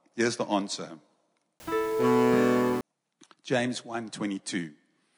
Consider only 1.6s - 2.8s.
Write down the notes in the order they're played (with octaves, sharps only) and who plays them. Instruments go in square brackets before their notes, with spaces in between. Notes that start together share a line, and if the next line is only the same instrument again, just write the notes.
[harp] E4 A4
[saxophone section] B2
[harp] G#3 D4